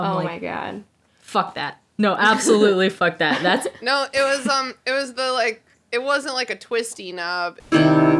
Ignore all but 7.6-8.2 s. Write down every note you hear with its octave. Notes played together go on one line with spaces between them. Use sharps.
C3 D#3 G3 E4